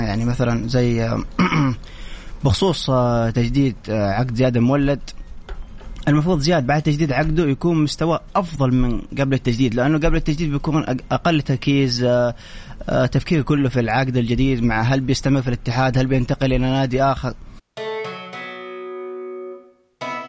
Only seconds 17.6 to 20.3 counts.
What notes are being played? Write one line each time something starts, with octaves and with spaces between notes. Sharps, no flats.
A3
F#3
F#3 B3
B3 E4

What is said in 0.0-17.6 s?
يعني مثلا زي بخصوص آه، تجديد آه، عقد زياد المولد المفروض زياد بعد تجديد عقده يكون مستوى أفضل من قبل التجديد لأنه قبل التجديد بيكون أقل تركيز آه، تفكير كله في العقد الجديد مع هل بيستمر في الاتحاد هل بينتقل إلى نادي آخر.